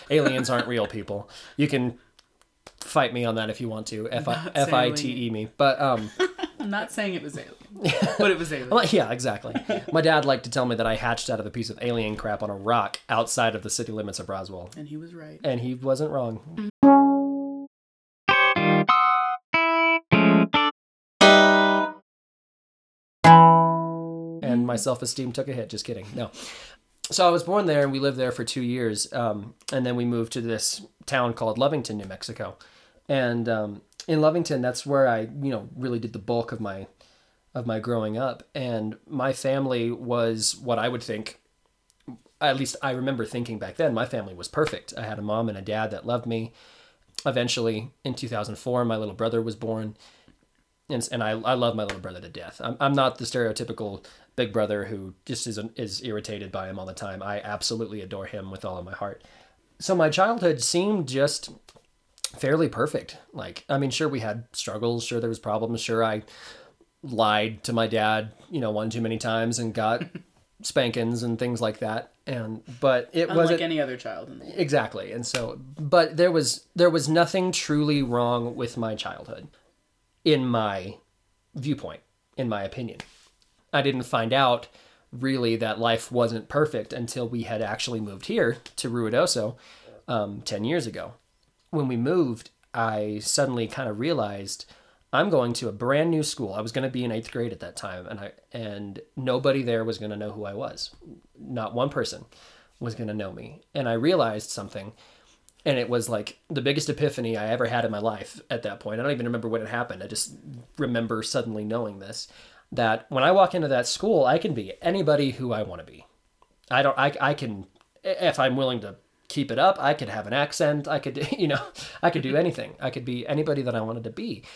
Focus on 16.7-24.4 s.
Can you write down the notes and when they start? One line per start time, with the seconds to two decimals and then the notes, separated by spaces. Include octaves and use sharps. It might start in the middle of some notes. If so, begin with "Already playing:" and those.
16.83 C#4
18.29 G4 C5 C#5
18.56 D#3 G3 F4
18.89 F#5 C6 D#6 E6
19.54 E4
20.12 F3 G#3 A3 C#4
20.54 D4 A4 D5
21.21 G3 D#4 B4 E5
23.24 E3 E4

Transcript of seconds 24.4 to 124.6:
And my self esteem took a hit. Just kidding. No. So I was born there, and we lived there for two years, um, and then we moved to this town called Lovington, New Mexico. And um, in Lovington, that's where I, you know, really did the bulk of my of my growing up. And my family was what I would think. At least I remember thinking back then, my family was perfect. I had a mom and a dad that loved me. Eventually, in 2004, my little brother was born and, and I, I love my little brother to death. I'm, I'm not the stereotypical big brother who just is is irritated by him all the time. I absolutely adore him with all of my heart. So my childhood seemed just fairly perfect. Like I mean, sure we had struggles, sure there was problems, sure I lied to my dad, you know, one too many times and got spankings and things like that. And but it wasn't any other child in the world exactly. And so but there was there was nothing truly wrong with my childhood in my viewpoint, in my opinion. I didn't find out really that life wasn't perfect until we had actually moved here to Ruidoso um, 10 years ago. When we moved, I suddenly kind of realized I'm going to a brand new school. I was going to be in eighth grade at that time, and I and nobody there was going to know who I was. Not one person was going to know me. And I realized something and it was like the biggest epiphany I ever had in my life at that point. I don't even remember what it happened. I just remember suddenly knowing this that when I walk into that school, I can be anybody who I want to be. I don't I I can if I'm willing to keep it up, I could have an accent, I could you know, I could do anything. I could be anybody that I wanted to be.